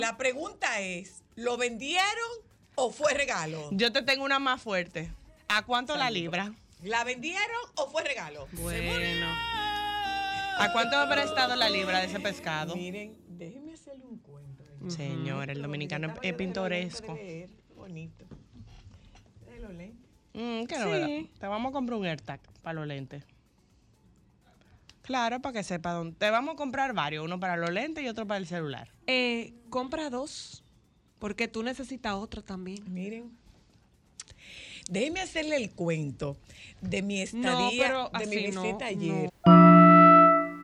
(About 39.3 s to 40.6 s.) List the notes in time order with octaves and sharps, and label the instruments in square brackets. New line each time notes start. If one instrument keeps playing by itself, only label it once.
[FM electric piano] F3 [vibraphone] D4 [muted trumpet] E5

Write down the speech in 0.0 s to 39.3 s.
la pregunta es, ¿lo vendieron o fue regalo? Yo te tengo una más fuerte. ¿A cuánto la libra? ¿La vendieron o fue regalo? Bueno. ¿A cuánto habrá estado la libra de ese pescado? Miren, déjenme hacerle un cuento. Señor, el dominicano es- es pintoresco. Qué bonito. Déjalo leer. Mm, qué Sí. novedad. Te vamos a comprar un AirTag para los lentes. Claro, para que sepa dónde. Te vamos a comprar varios, uno para los lentes y otro para el celular. Eh, compra dos, porque tú necesitas otro también. Miren. Déjeme hacerle el cuento de mi estadía, de mi no, visita ayer.